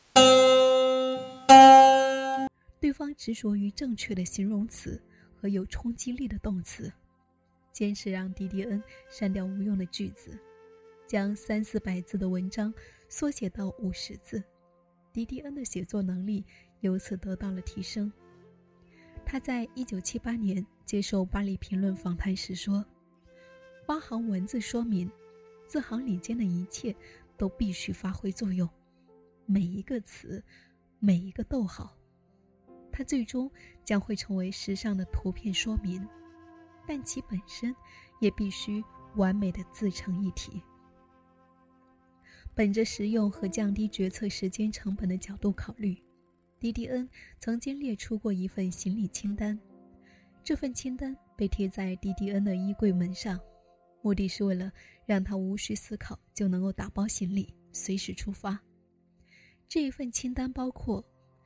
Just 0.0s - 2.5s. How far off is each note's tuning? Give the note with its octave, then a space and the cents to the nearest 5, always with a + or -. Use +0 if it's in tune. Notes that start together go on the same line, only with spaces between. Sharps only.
C4 -15
C4 +35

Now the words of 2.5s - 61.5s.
对方执着于正确的形容词和有冲击力的动词，坚持让迪迪恩删掉无用的句子，将三四百字的文章缩写到五十字。迪迪恩的写作能力由此得到了提升。他在一九七八年接受《巴黎评论》访谈时说：“八行文字说明，字行里间的一切。”都必须发挥作用，每一个词，每一个逗号，它最终将会成为时尚的图片说明，但其本身也必须完美的自成一体。本着实用和降低决策时间成本的角度考虑，迪迪恩曾经列出过一份行李清单，这份清单被贴在迪迪恩的衣柜门上。目的是为了让他无需思考就能够打包行李，随时出发。这一份清单包括